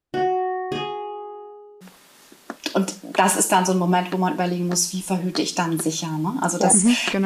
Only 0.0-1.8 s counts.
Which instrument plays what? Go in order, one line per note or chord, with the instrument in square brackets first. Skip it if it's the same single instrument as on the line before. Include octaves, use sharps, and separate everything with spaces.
[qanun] F#4
G#4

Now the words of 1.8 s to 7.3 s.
Und das ist dann so ein Moment, wo man überlegen muss, wie verhüte ich dann sicher. Ne? Also das ja, mhm, genau.